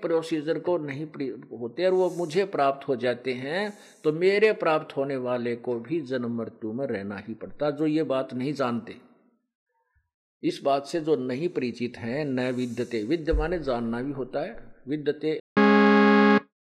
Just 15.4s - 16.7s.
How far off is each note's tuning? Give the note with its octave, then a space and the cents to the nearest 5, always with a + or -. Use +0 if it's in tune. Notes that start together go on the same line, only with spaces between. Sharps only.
G#3 -5 C#4 -25